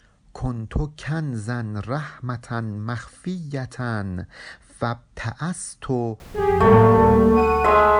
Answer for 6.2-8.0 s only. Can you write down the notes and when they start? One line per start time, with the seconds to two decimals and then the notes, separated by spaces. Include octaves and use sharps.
6.34 F2 G4 G#4
6.60 A2 F#3 G3 A3 A#3
6.92 D2 D3
7.36 F#5 D#7
7.64 G#3 E5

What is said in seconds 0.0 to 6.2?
کنتو کنزن رحمتا مخفیتا فبتعست